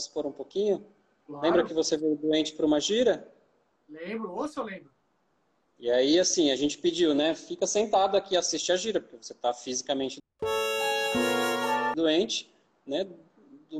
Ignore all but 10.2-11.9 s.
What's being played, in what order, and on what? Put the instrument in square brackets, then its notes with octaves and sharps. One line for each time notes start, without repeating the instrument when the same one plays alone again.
[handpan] A4 [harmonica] C#5
[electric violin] G#5
[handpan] B3 [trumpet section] F4 [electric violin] A#4
[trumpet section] D5 A5